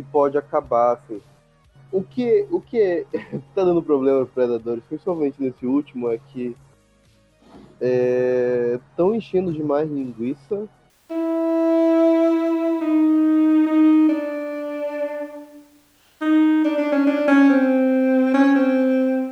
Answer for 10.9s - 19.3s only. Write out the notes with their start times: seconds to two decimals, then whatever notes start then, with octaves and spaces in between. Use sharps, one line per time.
11.11 E4
12.81 D#4
13.66 D#4
14.09 D4
16.22 D#4
16.64 D4
16.78 D4
16.92 C#4
17.07 D4
17.28 C#4
17.49 C4
18.34 C#4
18.55 C4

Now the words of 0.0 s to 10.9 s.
pode acabar assim. O que o que é, tá dando problema para Predadores, principalmente nesse último, é que estão enchendo demais linguiça